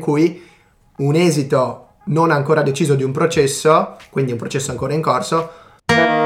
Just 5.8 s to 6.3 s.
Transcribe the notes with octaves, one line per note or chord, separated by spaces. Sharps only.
A#3
E3
D#3